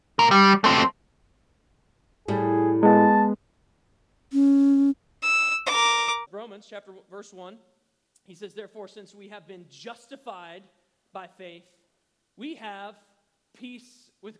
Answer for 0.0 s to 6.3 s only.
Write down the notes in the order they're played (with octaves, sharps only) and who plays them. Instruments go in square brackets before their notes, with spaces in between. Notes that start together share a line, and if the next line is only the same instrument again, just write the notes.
[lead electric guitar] A#2 A#4
G3
A3 C4
[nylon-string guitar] A2 G3 [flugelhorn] G#4
[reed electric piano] G#3 B3 [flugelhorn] A5
[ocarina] C#4
[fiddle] E6
A#4 D6